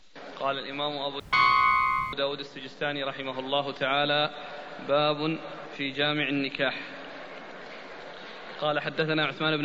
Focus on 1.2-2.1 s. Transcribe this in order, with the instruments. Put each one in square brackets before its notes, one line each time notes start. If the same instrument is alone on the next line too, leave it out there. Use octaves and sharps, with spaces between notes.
[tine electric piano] C6 C#6 D#6 F#6 C7 C#7